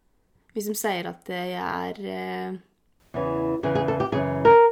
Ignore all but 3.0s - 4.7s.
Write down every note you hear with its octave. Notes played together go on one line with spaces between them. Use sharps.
E2 C#3 E3
E2 C#3 E3 G#4
G#4
A4
G4
F#2 C#3 E3 G#4
A#4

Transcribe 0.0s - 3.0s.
Hvis de sier at jeg er eh,